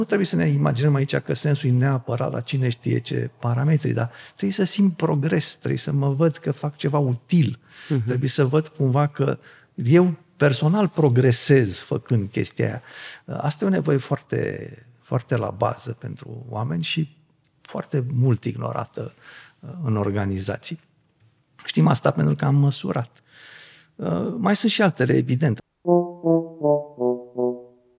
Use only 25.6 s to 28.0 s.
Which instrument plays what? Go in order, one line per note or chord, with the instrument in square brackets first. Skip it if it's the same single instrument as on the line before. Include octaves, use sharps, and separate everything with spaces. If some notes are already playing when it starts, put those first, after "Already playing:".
[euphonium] F3
E3
D3
B2
B2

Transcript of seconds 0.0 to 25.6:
trebuie să ne imaginăm aici că sensul e neapărat la cine știe ce parametri, dar trebuie să simt progres, trebuie să mă văd că fac ceva util, uh-huh. trebuie să văd cumva că eu personal progresez făcând chestia aia. Asta e o nevoie foarte foarte la bază pentru oameni și foarte mult ignorată uh, în organizații. Știm asta pentru că am măsurat. Uh, mai sunt și altele, evident,